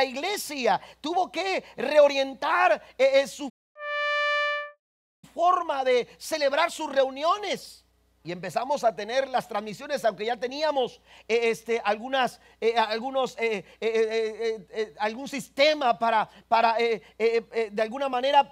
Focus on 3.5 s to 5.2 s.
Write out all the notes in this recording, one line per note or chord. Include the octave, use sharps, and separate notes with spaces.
D5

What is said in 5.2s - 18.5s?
forma de celebrar sus reuniones. Y empezamos a tener las transmisiones, aunque ya teníamos eh, este, algunas, eh, algunos, eh, algún sistema para, para de alguna manera